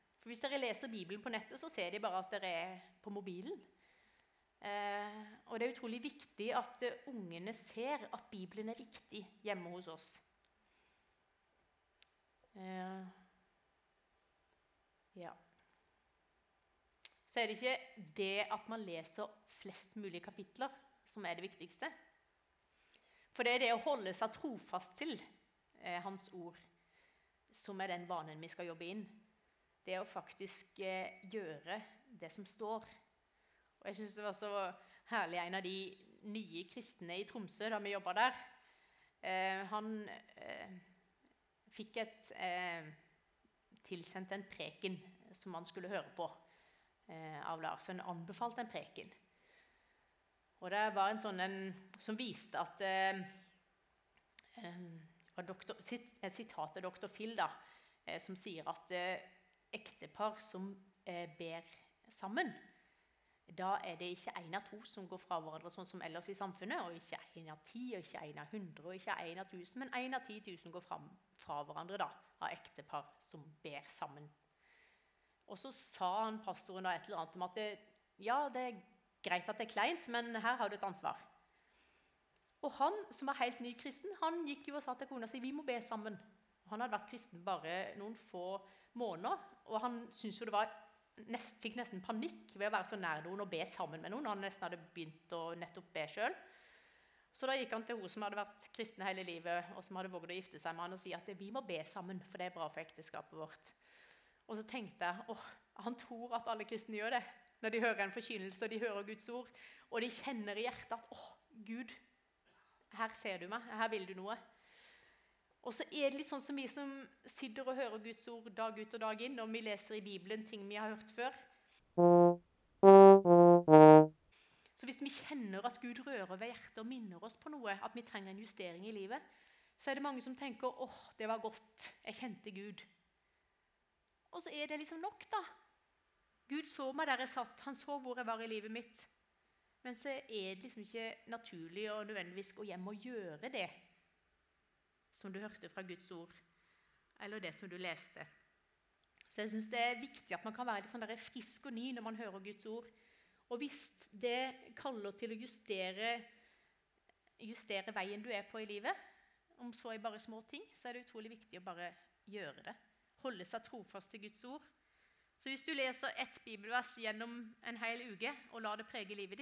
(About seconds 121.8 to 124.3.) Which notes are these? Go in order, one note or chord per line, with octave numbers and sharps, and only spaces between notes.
F3
G3
F3
D#3